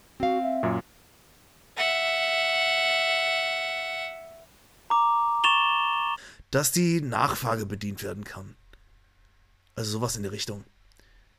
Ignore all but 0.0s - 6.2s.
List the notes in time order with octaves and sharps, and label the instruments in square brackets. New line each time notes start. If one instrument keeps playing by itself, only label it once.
[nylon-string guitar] C4 F5 [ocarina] F#4
[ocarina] E5
[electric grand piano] F#2 A#2
[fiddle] E5 F#5
[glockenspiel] A#5 D6
C#6 A6 E7 F7 G7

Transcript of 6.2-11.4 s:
dass die Nachfrage bedient werden kann. Also sowas in die Richtung.